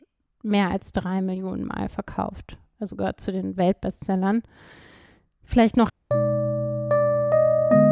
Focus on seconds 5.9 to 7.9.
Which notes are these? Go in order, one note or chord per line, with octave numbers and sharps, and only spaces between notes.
B2 G#3 D#4 D5
D5
D#5
D3 G#3 B3 D#5